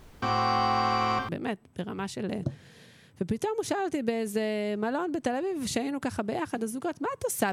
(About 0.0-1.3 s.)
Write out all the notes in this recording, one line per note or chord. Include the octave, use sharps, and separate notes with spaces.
A2 C4 F#4 G5 D6